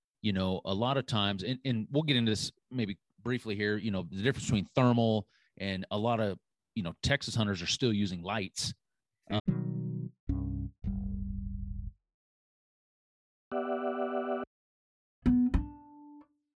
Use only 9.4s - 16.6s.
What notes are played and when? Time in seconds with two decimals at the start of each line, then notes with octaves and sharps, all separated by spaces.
9.47 B2 D#3 F#3 G3
10.29 C2 G2 C#4
10.84 D1 G1 G3
13.52 B3 G4 D5 E5 F#5
15.26 B3
15.54 D4